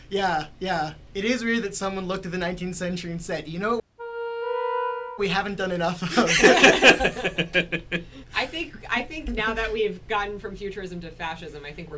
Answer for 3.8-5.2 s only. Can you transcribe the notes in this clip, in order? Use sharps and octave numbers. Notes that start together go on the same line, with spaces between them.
A#4
B4